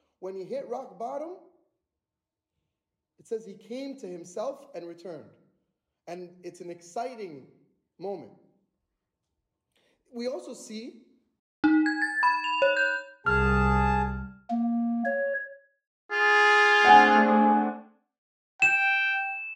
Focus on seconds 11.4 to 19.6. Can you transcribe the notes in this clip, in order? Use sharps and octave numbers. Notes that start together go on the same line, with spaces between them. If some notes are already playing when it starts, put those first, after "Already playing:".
D#4
G#6
A6
B5
F7
C#5
G6
C2 G3 G#4 A5 F6
A#3
C#5
F4 G#4
A3 C4 D4 F#5 G#5
G5 E7